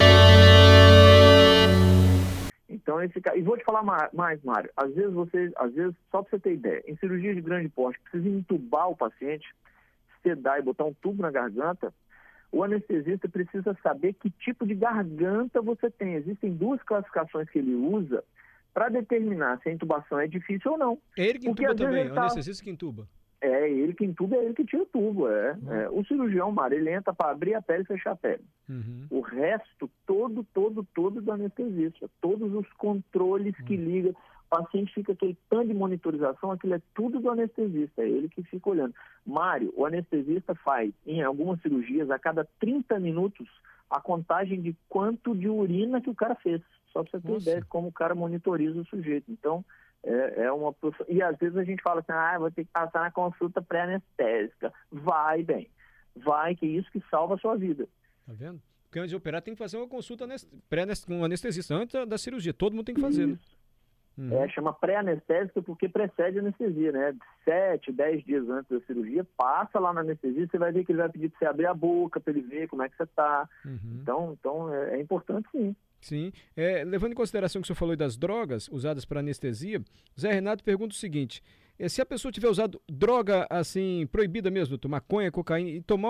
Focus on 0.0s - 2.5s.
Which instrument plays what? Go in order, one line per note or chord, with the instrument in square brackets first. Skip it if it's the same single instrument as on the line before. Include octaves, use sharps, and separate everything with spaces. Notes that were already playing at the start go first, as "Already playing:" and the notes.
[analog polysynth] F#2 [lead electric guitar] A4 E5 [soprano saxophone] D5